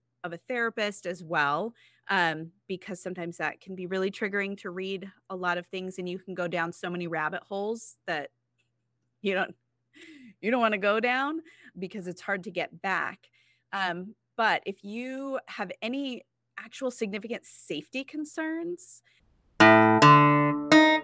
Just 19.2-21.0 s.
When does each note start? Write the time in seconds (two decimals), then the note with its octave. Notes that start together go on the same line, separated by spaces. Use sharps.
19.60 A2
20.02 D3
20.72 D#4